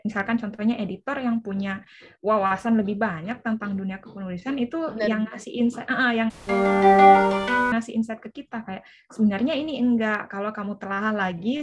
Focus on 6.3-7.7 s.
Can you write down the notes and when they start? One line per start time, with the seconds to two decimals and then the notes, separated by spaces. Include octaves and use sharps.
6.49 G3 A#3
6.65 D4
6.82 G4
6.99 D4
7.15 A#4
7.31 D5
7.48 B3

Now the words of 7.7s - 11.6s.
ngasih insight ke kita kayak sebenarnya ini enggak. Kalau kamu telah lagi